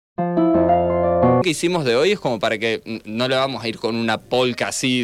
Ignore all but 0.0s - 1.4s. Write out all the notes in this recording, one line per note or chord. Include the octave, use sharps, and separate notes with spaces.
F3
E4
F2
F5
C6
D5
B2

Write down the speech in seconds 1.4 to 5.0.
que hicimos de hoy es como para que no le vamos a ir con una polca así